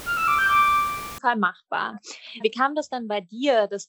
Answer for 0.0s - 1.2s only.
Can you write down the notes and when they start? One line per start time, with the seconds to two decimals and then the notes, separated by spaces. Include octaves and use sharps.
0.06 F6
0.17 E6
0.28 D6
0.38 G6
0.49 D6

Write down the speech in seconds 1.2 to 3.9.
Fall machbar. Wie kam das denn bei dir, dass